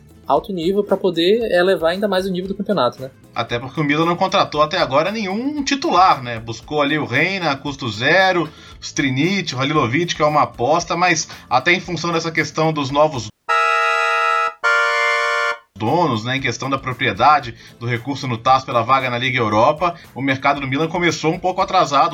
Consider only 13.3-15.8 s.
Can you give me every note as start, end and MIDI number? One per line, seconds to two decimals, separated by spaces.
13.49 14.47 70
13.49 14.47 76
13.49 14.47 80
13.49 14.47 82
13.49 14.47 87
13.49 14.47 88
14.64 15.51 70
14.64 15.51 74
14.64 15.51 77
14.64 15.51 84
14.64 15.51 85
14.64 15.51 90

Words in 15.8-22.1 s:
donos, né? Em questão da propriedade do recurso no TAS pela vaga na Liga Europa, o mercado do Milan começou um pouco atrasado.